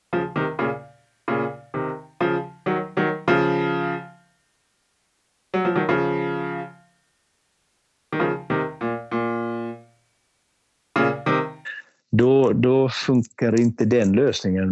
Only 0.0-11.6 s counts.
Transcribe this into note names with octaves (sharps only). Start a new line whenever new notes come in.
C#3 F3
C3 D#3
A#2 C#3
A#2 C#3
C3 D#3
C#3 F3
D#3 F#3
D#3 F#3
C#3 F3
F#3
F3
D#3 F#3
C#3 F3
D#3
C#3 F3
C3 D#3
A#2
A#2
A#2 C#3
C3 D#3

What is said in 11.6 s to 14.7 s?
då, då funkar inte den lösningen.